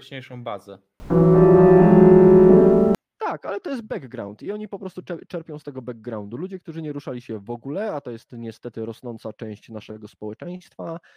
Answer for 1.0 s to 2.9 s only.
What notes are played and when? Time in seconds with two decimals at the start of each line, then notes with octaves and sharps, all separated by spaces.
1.10 E3 F#3
1.33 F3 G3
1.49 F#3
1.56 F3 G3
1.79 F#3 G#3
2.49 G3 A3